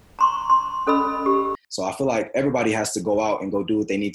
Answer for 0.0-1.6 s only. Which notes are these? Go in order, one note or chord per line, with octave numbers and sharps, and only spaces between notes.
A#5 C6 C#6
C6
C#4 A4 D#5 B5 E6
G4